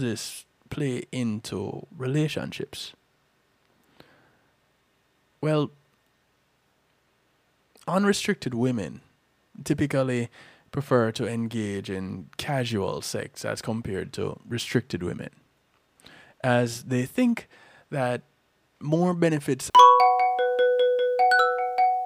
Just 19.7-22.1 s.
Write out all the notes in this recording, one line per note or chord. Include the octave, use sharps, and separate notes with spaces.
B5
B4 C#6
F#5
F#5
B4
B4
B4
B4
F#5
F#6
B4 E6
F#5
F#5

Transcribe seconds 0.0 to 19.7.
this play into relationships? Well, unrestricted women typically prefer to engage in casual sex as compared to restricted women, as they think that more benefits